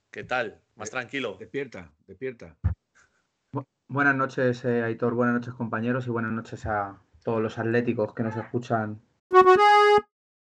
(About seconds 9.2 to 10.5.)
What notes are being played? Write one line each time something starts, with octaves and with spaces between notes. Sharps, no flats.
F#4
F#4
G#4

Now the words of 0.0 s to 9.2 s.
¿Qué tal? ¿Más tranquilo? Despierta, despierta. Buenas noches, eh, Aitor. Buenas noches, compañeros. Y buenas noches a, todos los atléticos que nos escuchan.